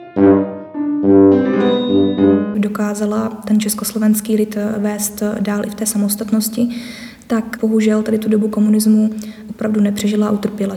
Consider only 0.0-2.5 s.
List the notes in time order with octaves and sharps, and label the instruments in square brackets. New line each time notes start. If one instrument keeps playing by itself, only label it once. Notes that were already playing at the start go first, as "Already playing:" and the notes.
Already playing: [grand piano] F4
[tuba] G2 [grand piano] D#4
[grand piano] D4
[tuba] G2
[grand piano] C4
G3
G#3
B3
[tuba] G2
[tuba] G2 [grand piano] G#3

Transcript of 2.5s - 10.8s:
dokázala ten československý lid vést dál i v té samostatnosti, tak bohužel tady tu dobu komunismu opravdu nepřežila a utrpěla